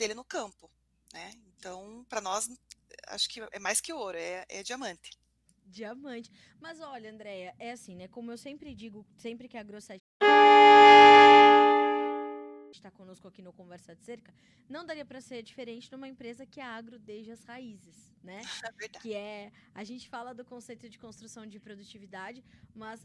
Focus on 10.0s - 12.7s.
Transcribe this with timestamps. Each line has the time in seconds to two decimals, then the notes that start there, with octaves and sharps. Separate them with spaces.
10.22 D4 G#4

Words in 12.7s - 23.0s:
está conosco aqui no Conversa de Cerca, não daria para ser diferente numa empresa que é agro desde as raízes, né? É verdade. Que é. A gente fala do conceito de construção de produtividade, mas